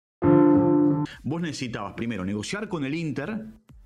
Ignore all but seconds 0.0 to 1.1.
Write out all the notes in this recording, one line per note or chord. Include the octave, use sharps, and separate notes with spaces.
G2 D3 F3
G2 D3 F3
D3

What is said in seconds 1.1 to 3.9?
vos necesitabas primero negociar con el Inter,